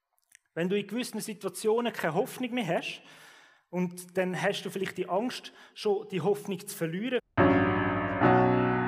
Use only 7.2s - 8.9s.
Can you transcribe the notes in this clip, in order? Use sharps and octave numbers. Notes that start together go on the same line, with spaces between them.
A1 G2 F#3 C#4
B1 B2 F#3 C#4